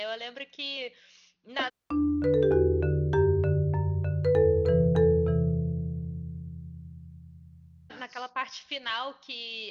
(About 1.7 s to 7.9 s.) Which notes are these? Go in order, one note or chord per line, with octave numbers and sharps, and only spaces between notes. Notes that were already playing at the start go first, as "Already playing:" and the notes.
E2 D4
D3 B4
A4
G4
E2 F#4
D3
F#2 G4
D3
F#2
D3
B4
E2 A4
C3 E3 B4
E2 A4
C3 E3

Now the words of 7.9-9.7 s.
naquela parte final que